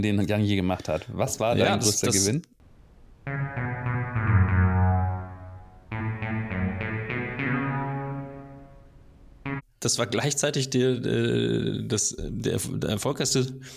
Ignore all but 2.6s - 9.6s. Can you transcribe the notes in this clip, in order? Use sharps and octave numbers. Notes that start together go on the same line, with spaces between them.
C#3
B2
B2
A2
F#2
F#2
A2
A2
F#2
A2
B2
C#3
B2
C#3
C#3